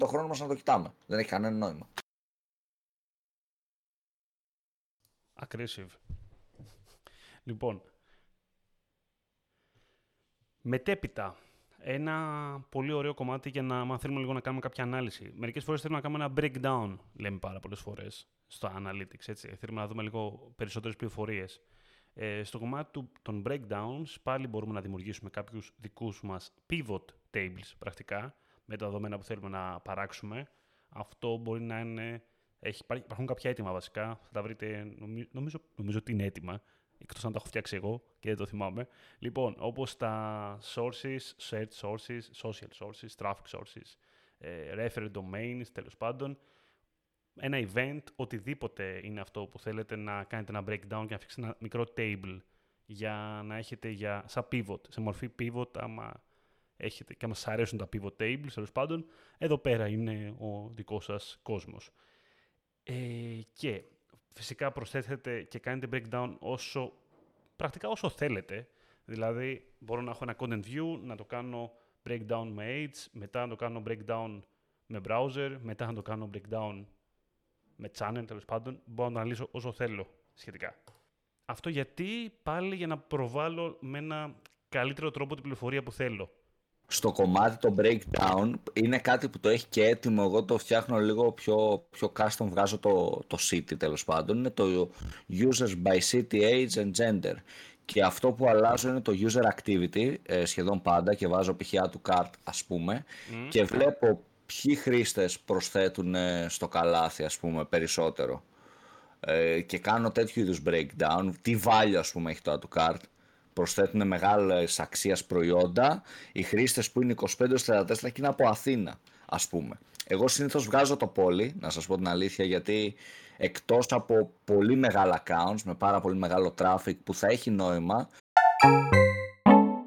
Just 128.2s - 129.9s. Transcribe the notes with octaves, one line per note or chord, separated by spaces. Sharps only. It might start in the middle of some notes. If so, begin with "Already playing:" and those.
F5 F#5 A5
C#3 A#4 G#5 E6 D7
G2 C5 B6 C7
G#3 B3 C#4 A4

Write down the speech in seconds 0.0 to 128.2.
το χρόνο μας να το κοιτάμε. Δεν έχει κανένα νόημα. Aggressive. Λοιπόν, Μετέπειτα, ένα πολύ ωραίο κομμάτι για να μαθαίνουμε λίγο να κάνουμε κάποια ανάλυση. Μερικές φορές θέλουμε να κάνουμε ένα breakdown, λέμε πάρα πολλές φορές, στο analytics, έτσι. Θέλουμε να δούμε λίγο περισσότερες πληροφορίες. Ε, στο κομμάτι του, των breakdowns, πάλι μπορούμε να δημιουργήσουμε κάποιους δικούς μας pivot tables, πρακτικά, με τα δεδομένα που θέλουμε να παράξουμε. Αυτό μπορεί να είναι... Έχει, υπάρχουν κάποια έτοιμα βασικά, θα τα βρείτε, νομίζω, νομίζω ότι είναι έτοιμα, εκτός αν τα έχω φτιάξει εγώ και δεν το θυμάμαι. Λοιπόν, όπως τα sources, search sources, social sources, traffic sources, ε, referent domains, τέλος πάντων, ένα event, otιδήποτε είναι αυτό που θέλετε να κάνετε ένα breakdown και να φτιάξετε ένα μικρό table για να έχετε για, σαν pivot, σε μορφή pivot, άμα έχετε και άμα σας αρέσουν τα pivot tables, τέλος πάντων, εδώ πέρα είναι ο δικός σας κόσμος. Ε, και φυσικά προσθέτετε και κάνετε breakdown όσο, πρακτικά όσο θέλετε. Δηλαδή, μπορώ να έχω ένα content view, να το κάνω breakdown με age, μετά να το κάνω breakdown με browser, μετά να το κάνω breakdown με channel τέλος πάντων, μπορώ να το αναλύσω όσο θέλω σχετικά. Αυτό γιατί; Πάλι για να προβάλλω με ένα καλύτερο τρόπο την πληροφορία που θέλω. Στο κομμάτι το breakdown είναι κάτι που το έχει και έτοιμο, εγώ το φτιάχνω λίγο πιο, πιο custom, βγάζω το, το city τέλος πάντων, είναι το users by city, age and gender. Και αυτό που αλλάζω είναι το user activity ε, σχεδόν πάντα και βάζω π.χ. του cart ας πούμε. Και βλέπω ποιοι χρήστες προσθέτουν στο καλάθι ας πούμε περισσότερο. Ε, και κάνω τέτοιου είδους breakdown, τι value ας πούμε έχει το add to cart, προσθέτουν μεγάλες αξίας προϊόντα, οι χρήστες που είναι 25-34 και είναι από Αθήνα ας πούμε. Εγώ συνήθως βγάζω το πόλι, να σας πω την αλήθεια, γιατί εκτός από πολύ μεγάλα accounts με πάρα πολύ μεγάλο traffic που θα έχει νόημα